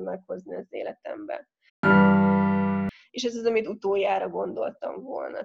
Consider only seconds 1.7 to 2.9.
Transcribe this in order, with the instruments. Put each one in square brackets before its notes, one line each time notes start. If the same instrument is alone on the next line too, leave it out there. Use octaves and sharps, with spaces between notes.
[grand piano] G2 E3 G3 F6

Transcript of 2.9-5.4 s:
És ez az, amit utoljára gondoltam volna.